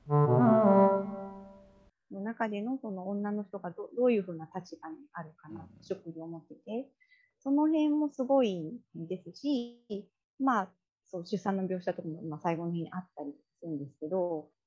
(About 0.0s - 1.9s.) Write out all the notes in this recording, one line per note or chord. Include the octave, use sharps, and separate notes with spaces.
D3
B2
B3
A3
G3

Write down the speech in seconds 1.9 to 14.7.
の中でのその女の人がどどういうふうな立場にあるかなうん、職業を持ってて、その辺もすごいですし、まあ、そう、出産の描写とかも、まあ、最後の日にあったりするんですけど、